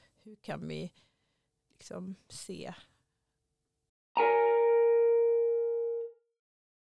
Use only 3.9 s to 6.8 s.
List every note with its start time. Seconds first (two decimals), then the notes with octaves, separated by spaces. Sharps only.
4.17 A#4 G#5 A#5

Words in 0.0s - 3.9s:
hur kan vi liksom se